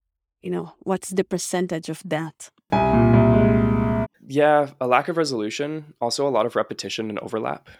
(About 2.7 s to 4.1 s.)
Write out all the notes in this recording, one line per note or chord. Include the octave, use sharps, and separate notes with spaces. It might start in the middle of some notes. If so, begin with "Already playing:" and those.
C2 G#5
A#2
C2
G#3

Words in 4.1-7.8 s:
Yeah a lack of resolution also a lot of repetition and overlap.